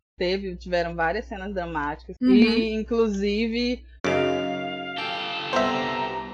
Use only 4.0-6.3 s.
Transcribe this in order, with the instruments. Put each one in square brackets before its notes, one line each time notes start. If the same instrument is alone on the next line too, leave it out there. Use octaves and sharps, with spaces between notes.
[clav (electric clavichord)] F#2 C#3 [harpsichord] D#4 D6 [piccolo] F5
[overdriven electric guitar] G4 A4 [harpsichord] G5
[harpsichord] C2 B3 B4 [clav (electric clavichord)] C5 E5 [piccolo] A#5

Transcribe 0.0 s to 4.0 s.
Teve, tiveram várias cenas dramáticas. Uhum. E, inclusive,